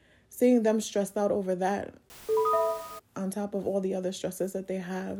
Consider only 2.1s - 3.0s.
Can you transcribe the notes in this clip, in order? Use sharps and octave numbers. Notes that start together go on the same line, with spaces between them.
A4
B5
D#6
E5